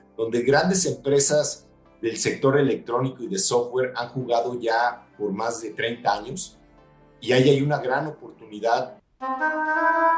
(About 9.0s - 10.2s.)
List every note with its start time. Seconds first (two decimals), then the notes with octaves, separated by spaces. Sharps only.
9.22 C4
9.40 D#4
9.66 D#4
9.75 E4
9.85 D#4
9.94 E4